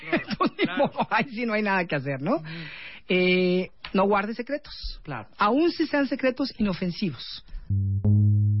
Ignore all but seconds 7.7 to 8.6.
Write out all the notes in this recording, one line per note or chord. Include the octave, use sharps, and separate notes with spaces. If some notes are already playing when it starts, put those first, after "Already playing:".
Already playing: G2
G#2